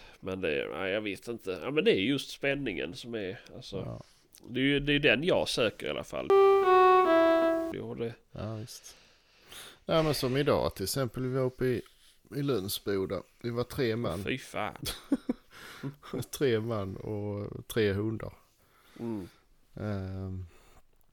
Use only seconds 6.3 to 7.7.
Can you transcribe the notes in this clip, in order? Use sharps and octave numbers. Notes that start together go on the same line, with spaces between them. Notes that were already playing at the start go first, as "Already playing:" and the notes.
Already playing: G4
F#4
E4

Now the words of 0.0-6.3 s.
men det nej, jag vet inte. Ja, men det är just spänningen som är, alltså. Ja, Det är ju det är den jag söker i alla fall.